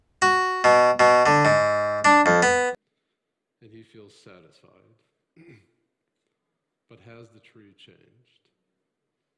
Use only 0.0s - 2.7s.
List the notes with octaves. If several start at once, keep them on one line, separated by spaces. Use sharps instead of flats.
F#4
B2
B2
D3
G#2
D4
F2
B3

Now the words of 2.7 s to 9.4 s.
and he feels satisfied. but has the tree changed?